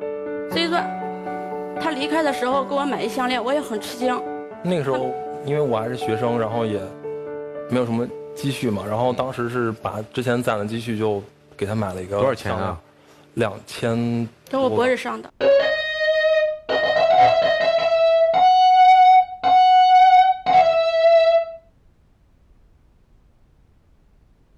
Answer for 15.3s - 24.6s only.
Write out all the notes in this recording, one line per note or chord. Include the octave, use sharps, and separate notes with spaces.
C#5
D#5
D#5
D#5
E5
F#5
D#5
E5
D#5
E5
E5
F#5
F#5
F#5
E5